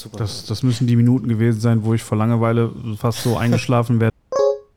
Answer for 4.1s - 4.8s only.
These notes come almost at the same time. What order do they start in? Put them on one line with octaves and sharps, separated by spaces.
C5 C#5 G#4